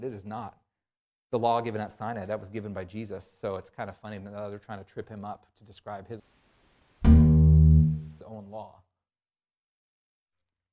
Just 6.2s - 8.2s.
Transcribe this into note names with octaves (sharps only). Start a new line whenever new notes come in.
D#2 A#3